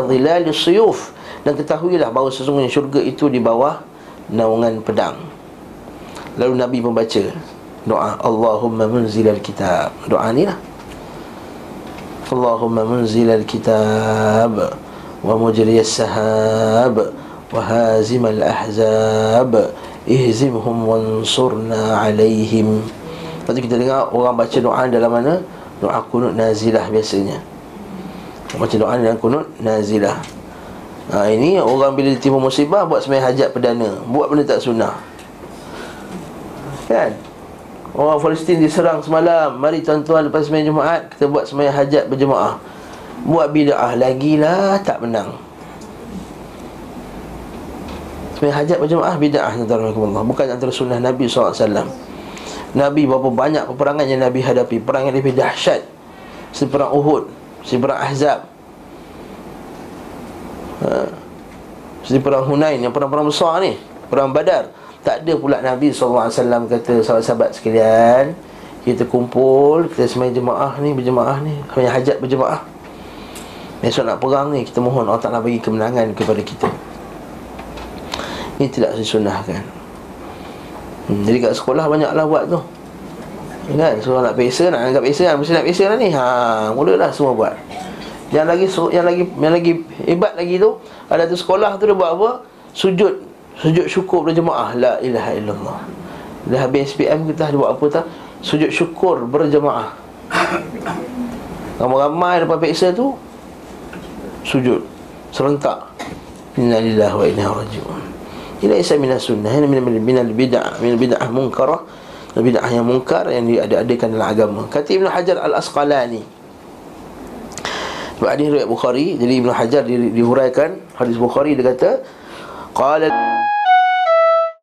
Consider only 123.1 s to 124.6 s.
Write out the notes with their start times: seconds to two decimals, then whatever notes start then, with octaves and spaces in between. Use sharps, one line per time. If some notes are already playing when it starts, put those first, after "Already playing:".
Already playing: A#2 A#3 C#4 E4 G#5
123.65 F#5
124.06 E5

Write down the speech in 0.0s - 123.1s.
dhilal as-suyuf dan ketahuilah bahawa sesungguhnya syurga itu di bawah naungan pedang. Lalu Nabi membaca doa Allahumma munzilal kitab. Doa ni lah. Allahumma munzilal kitab wa mujriyas sahab wa hazimal ahzab ihzimhum wansurna alaihim. Lepas kita dengar orang baca doa dalam mana? Doa kunut nazilah biasanya. Baca doa dalam kunut nazilah. Ha, Ini orang bila ditimpa musibah Buat semayang hajat perdana. Buat benda tak sunnah. Kan? Orang Palestin diserang semalam. Mari tuan-tuan lepas semayang Jumaat Kita buat semayang hajat berjemaah. Buat bida'ah Lagilah tak menang Semayang hajat berjemaah Bida'ah Bukan antara sunnah Nabi SAW Nabi berapa banyak peperangan yang Nabi hadapi. Perang yang lebih dahsyat. Seperti perang Uhud Seperti perang Ahzab. Ha. Seperti perang Hunain Yang perang-perang besar ni Perang Badar. Tak ada pula Nabi SAW kata Sahabat-sahabat sekalian Kita kumpul Kita semai jemaah ni Berjemaah ni Hanya hajat berjemaah. Besok nak perang ni Kita mohon Allah Ta'ala bagi kemenangan kepada kita Ini tidak disunahkan hmm, Jadi kat sekolah banyaklah buat tu Kan, suruh nak pesa, nak angkat pesa kan Mesti nak pesa lah ni Haa, mulalah semua buat yang lagi yang lagi yang lagi hebat lagi tu ada tu sekolah tu dia buat apa? Sujud sujud syukur berjemaah la ilaha illallah. Dah habis SPM kita ada buat apa tak? Sujud syukur berjemaah. Ramai-ramai depan peksa tu sujud serentak. Innalillahi wa inna rajiun. Ila isa minas sunnah, ini min min bid'ah, min bid'ah munkarah, bid'ah yang munkar yang diada-adakan dalam agama. Kata Ibn Hajar Al-Asqalani, sebab hadis riwayat Bukhari Jadi Ibn Hajar di, dihuraikan Hadis Bukhari dia kata Qala